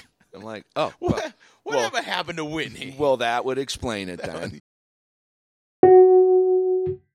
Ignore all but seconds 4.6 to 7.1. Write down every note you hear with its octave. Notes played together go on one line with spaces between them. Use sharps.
F#4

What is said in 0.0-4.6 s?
I'm like, oh, well, What, whatever happened to Whitney? well, that would explain it then.